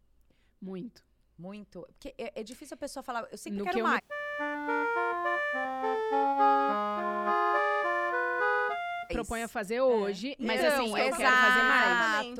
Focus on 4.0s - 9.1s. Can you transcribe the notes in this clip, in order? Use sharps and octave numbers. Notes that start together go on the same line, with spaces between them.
D5
D4
A#4
F4
D5
C4
A4
C#4
G#4
G#3
F4
G#4
D5
F4
B4
G#4
F5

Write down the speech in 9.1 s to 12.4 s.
me proponho a fazer hoje, mas Então, assim, eu exato, quero fazer mais. Exatamente.